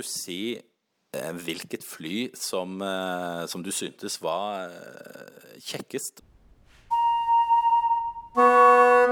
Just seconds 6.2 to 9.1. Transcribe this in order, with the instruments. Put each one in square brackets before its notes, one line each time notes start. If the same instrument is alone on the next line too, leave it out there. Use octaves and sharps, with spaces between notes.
[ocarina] A#5
[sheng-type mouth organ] B3 [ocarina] C#6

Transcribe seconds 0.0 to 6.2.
du si hvilket fly som, som, du syntes var kjekkest